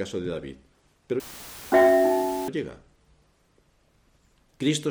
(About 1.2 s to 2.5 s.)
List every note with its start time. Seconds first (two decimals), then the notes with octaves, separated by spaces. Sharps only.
1.72 C#4 F#4 E5 G5
2.05 D#4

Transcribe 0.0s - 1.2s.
caso de David. Pero